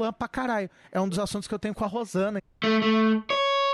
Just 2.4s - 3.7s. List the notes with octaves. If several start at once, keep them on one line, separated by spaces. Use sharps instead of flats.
A3
A3
C#5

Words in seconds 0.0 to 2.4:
lã pra caralho. É um dos assuntos que eu tenho com a Rosana,